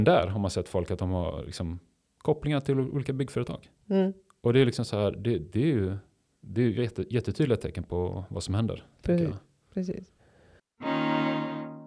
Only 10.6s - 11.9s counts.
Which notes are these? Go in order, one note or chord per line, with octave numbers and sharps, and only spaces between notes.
D#3 A#3 C#4 D#4 F4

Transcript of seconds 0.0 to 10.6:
där har man sett folk att de har liksom, kopplingar till olika byggföretag. Mm. Och det är liksom så här, det, det är ju det är jätte, jättetydliga tecken på vad som händer. Precis. Precis.